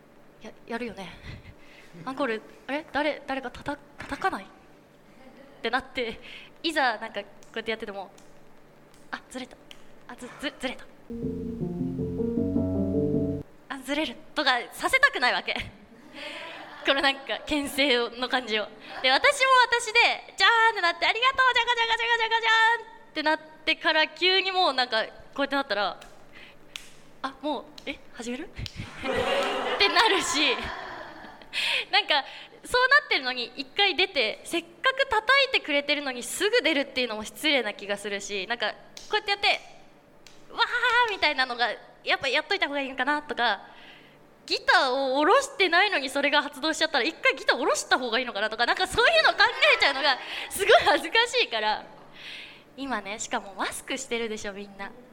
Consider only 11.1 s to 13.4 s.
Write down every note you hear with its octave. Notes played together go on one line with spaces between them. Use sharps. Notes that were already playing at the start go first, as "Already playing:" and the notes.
Already playing: A#3
F2
A#3
F3
C3
F2
A#3
F#2
F#2
G3
D3
F#2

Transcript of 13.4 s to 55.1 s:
あずれる。とかさせたくないわけ。このなんか牽制の感じを。で私も私でじゃーんってなってありがとうじゃがじゃがじゃがじゃがじゃーんってなってから急にもうなんかこうやってなったらあもうえ始める？ってなるし。なんかそうなってるのに一回出てせっかく叩いてくれてるのにすぐ出るっていうのも失礼な気がするしなんかこうやってやってわーみたいなのがやっぱやっといた方がいいのかなとかギターを下ろしてないのにそれが発動しちゃったら一回ギター下ろした方がいいのかなとかなんかそういうの考えちゃうのがすごい恥ずかしいから。今ねしかもマスクしてるでしょみんな。